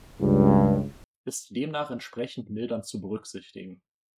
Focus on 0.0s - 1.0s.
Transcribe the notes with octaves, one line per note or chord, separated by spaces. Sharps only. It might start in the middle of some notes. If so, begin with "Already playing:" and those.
C#2 G2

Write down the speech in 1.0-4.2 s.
ist demnach entsprechend mildernd zu berücksichtigen.